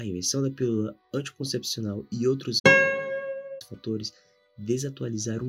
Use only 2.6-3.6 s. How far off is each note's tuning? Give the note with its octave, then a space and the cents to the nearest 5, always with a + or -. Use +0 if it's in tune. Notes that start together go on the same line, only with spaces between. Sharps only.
C#5 -35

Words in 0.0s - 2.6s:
invenção da pílula anticoncepcional e outros